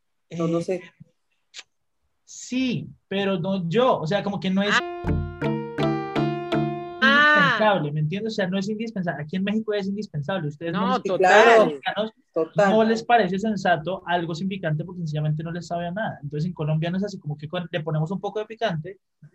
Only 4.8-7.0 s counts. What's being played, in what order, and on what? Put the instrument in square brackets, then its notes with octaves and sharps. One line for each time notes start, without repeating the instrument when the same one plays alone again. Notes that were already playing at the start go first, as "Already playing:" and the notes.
Already playing: [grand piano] F4
[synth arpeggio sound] G1 F2 D3 A3
[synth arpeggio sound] D3 A3 E4 [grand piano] A#4
[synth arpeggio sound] D3 A3 E4 [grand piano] G4
[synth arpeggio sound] D3 A3 E4 [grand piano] F4
[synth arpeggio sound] D3 A3 E4 [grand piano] F4